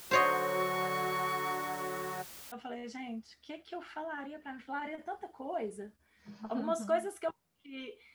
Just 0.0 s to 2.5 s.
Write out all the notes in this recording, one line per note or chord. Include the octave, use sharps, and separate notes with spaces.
D3 F#3 F#4 C5 C#5 D#5 C#6